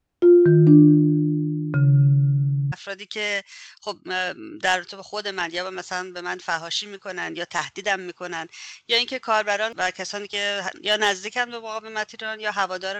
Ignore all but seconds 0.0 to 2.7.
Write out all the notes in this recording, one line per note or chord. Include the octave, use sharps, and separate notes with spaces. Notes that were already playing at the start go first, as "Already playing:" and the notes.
F4
D#3
D4
C#3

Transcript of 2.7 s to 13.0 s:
افرادی که خب در به خود من یا مثلا به من فهاشی می‌کنن یا تهدیدم می‌کنن یا اینکه کاربران و کسانی که یا نزدیکن به مقاومت ایران یا هوادار